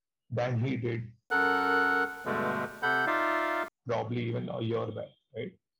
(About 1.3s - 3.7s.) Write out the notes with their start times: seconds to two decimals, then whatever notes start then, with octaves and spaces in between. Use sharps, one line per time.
1.31 F#2 A4 A#4 F#5 F#6
2.25 G2 B2 D3 G#3 A3
2.83 C3 A4 F#5 B5 G6
3.07 D#4 F4 D5 E5 F5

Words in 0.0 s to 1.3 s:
than he did